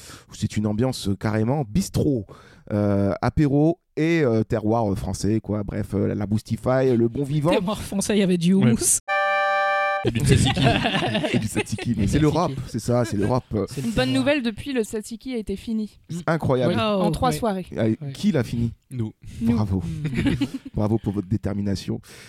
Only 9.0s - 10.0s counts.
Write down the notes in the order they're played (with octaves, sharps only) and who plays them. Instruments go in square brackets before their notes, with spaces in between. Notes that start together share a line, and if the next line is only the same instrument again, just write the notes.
[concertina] D5 G5